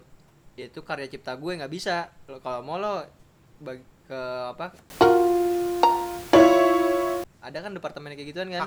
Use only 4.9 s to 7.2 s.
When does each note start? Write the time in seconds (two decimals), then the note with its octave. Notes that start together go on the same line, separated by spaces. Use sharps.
5.01 F4 F#4 A#4
5.83 A#5
6.33 E4 F4 C#5 D5